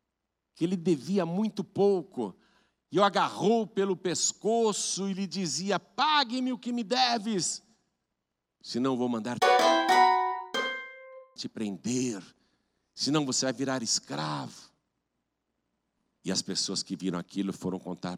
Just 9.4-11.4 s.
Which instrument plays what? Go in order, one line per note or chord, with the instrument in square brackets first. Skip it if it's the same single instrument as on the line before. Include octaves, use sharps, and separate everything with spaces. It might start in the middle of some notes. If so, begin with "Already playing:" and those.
[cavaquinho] F#4 B4 C#5 D5
E4 C5 G5
F#4 A#5 B5
C5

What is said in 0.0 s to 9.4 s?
que ele devia muito pouco, e o agarrou pelo pescoço e lhe dizia: Pague-me o que me deves, senão vou mandar